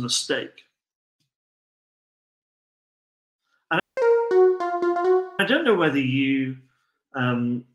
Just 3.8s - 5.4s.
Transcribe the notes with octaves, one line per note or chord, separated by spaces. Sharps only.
C5
A#4
F#4
F4
F4
F4
F#4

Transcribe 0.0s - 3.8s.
mistake. And